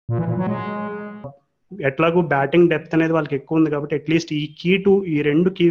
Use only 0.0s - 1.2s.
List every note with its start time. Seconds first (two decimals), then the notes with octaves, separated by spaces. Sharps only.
0.09 A#2
0.18 E3
0.28 A#2
0.37 F#3
0.47 G#3